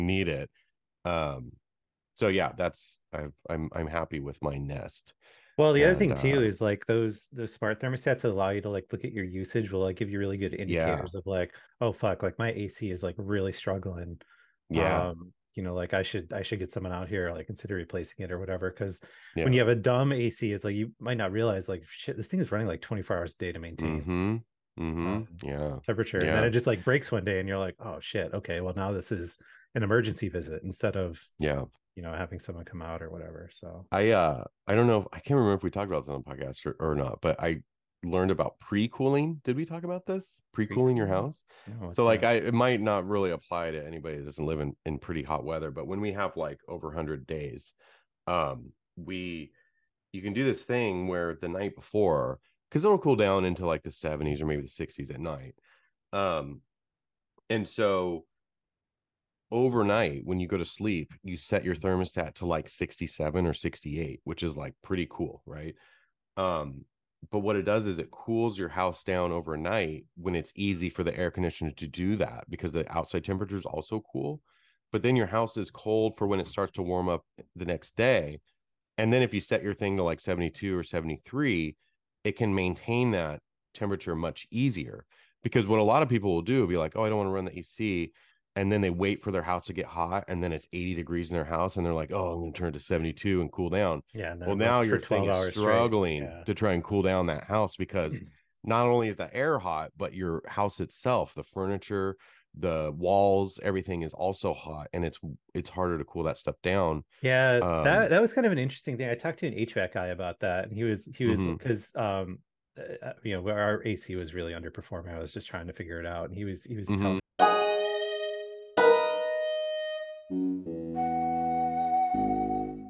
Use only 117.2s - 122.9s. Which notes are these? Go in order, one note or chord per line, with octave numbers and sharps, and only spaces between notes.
G#4 C#5 D#5 F#5
A#4 B4 D#5
F#2
E2
F#5
G#1